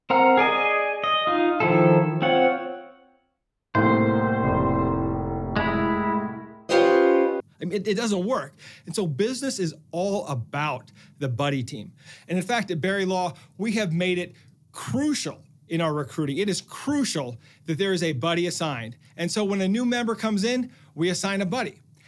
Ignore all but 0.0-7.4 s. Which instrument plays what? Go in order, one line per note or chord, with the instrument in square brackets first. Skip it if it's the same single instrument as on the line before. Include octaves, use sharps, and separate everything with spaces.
[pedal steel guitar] C4 A#4 F#5 A#5 F6
G#4 D5 D#5 G#5
D#5
D#4 F4
D#3 F3 E4 A4
C4 F4 C#5 F#5
[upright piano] C2 A2 A#3 [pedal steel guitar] C5
[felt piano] F1
[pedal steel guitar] G#3 E4
[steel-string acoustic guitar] C#4 F4 G4 B4 C5 D#5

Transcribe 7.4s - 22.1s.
I mean, it, it, doesn't work. And so business is all about the buddy team. And in fact, at Berry Law, we have made it crucial in our recruiting. It is crucial that there is a buddy assigned. And so when a new member comes in, we assign a buddy.